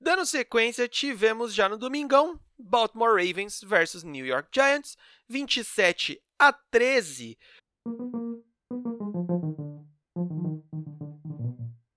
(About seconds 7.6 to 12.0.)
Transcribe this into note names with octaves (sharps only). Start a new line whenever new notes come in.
A#3
B3
A#3
B3
A#3
G#3
F3
F3
D#3
D3
F3
D#3
F3
D#3
D#3
D3
D3
D#3
D3
A#2
B2
A#2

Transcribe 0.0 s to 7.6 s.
Dando sequência, tivemos já no domingão Baltimore Ravens versus New York Giants, 27 a 13